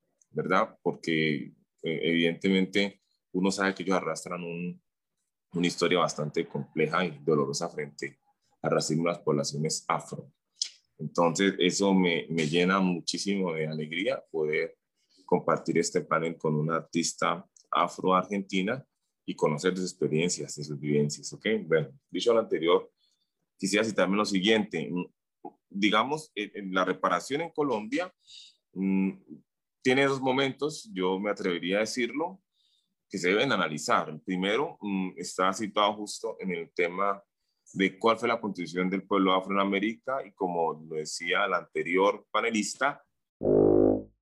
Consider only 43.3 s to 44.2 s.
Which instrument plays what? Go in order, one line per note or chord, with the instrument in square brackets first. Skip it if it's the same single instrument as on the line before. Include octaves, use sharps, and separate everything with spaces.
[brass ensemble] G#1